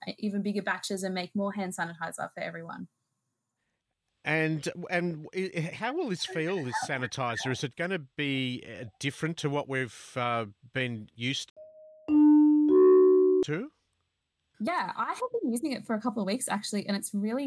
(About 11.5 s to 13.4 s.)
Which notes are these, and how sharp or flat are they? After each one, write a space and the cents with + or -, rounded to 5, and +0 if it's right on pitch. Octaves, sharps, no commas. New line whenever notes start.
D#5 +0
D4 +35
F#4 +10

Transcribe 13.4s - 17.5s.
to? Yeah, I have been using it for a couple of weeks actually, and it's really